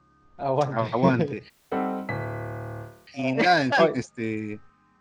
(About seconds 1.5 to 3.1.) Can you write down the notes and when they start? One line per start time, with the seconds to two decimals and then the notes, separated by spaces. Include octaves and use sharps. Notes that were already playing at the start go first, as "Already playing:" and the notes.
1.72 G3 C4 D#4 A4 F#5
2.09 D1 B6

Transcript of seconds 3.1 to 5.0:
Y nada, en fin, este.